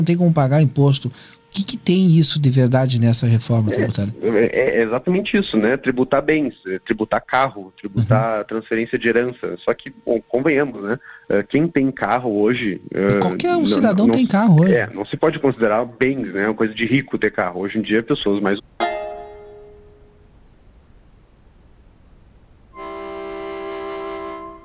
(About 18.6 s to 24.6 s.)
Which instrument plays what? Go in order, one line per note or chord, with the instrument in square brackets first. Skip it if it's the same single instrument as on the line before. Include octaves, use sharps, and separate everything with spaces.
[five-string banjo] G#4 D#5 F5 G#5 A5
[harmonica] G3 E4 C6